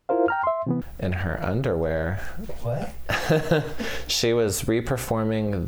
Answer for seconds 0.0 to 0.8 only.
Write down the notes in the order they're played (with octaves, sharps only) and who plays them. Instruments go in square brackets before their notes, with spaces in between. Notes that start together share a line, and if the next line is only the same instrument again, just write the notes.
[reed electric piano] E4 F4 A#4 C5 F5
G5 A#5 F6
E5 C6
C3 E3 B3